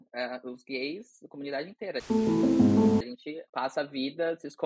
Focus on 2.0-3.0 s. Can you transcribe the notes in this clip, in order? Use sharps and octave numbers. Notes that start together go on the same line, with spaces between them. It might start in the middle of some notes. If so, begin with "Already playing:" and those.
A3
E3
C4
G#2
A3